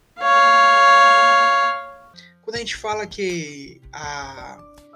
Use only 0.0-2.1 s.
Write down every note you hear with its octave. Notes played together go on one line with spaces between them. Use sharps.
C#5 F5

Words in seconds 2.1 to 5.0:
Quando a gente fala que a